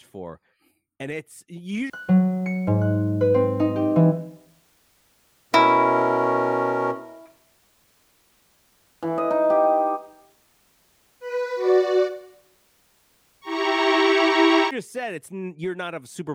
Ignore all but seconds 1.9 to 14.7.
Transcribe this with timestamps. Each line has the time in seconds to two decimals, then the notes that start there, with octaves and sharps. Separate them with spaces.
1.93 F#6
2.09 F#3
2.46 C#7
2.67 G#2
2.81 F#6
3.21 B4
3.34 C4
3.60 D#4
3.76 G4
3.96 E3
5.54 B2 C#4 E4 A#4
9.03 E3
9.18 D#5
9.31 D#4
9.50 G4
11.20 B4
11.55 F#4 D5
13.40 E4 G4 A#5 C#6